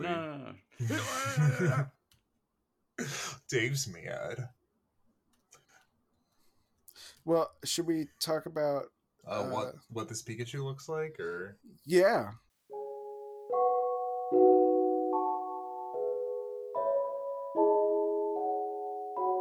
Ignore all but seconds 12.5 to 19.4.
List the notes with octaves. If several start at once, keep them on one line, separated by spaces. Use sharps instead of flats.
G#4 C#5 G#5
B4 F#5 C#6
D#4 F#4 B4 F#5
B4 F#5 A5 C#6
G#4 B4 E5
C#5 E5 B5
E4 G#4 D#5 A5
G#4 C#5 F#5
F#4 C#5 F#5 B5